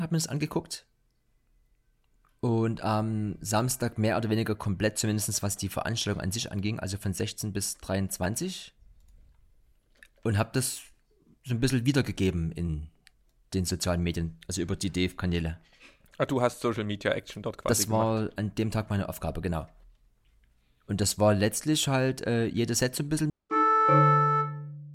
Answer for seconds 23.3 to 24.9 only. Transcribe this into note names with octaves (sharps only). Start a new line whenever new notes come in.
D#4 A4
D3 D#4 C#5